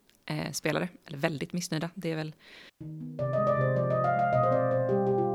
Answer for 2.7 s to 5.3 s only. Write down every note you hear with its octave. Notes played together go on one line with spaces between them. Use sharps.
D#3
B3
C3 D5
D#5
G#3
D5
C3 C5
F3 D5
D#5
C3
F5
G#3
F5
B2 D#5
C5
C4 D5
B2 C5
G3 G4
B2 G4
F4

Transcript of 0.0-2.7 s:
eh, spelare. Eller väldigt missnöjda. Det är väl